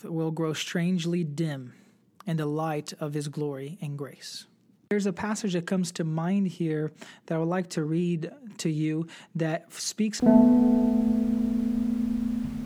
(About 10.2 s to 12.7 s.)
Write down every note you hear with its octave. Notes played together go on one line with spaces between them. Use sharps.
A3 B3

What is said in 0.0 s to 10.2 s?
will grow strangely dim in the light of His glory and grace. There's a passage that comes to mind here that I would like to read to you that speaks